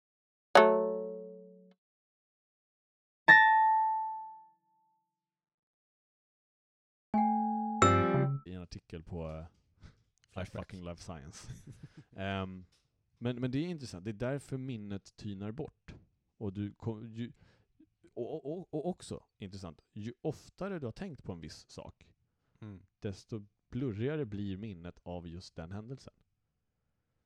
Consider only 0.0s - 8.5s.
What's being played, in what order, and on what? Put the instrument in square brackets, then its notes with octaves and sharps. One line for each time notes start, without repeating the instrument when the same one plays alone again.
[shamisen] F#3 A3
[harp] A5 A6 A#6
[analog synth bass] A3 [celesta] G5 G#5
[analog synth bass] G2 [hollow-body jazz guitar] F3 G3 C4 [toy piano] E6
[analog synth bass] C#3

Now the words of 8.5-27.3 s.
i en artikel på I fucking love science. Ehm, men, men det är intressant, det är därför minnet tynar bort. Och, du ju, och, och, och också intressant, ju oftare du har tänkt på en viss sak, Mm. desto blurrigare blir minnet av just den händelsen.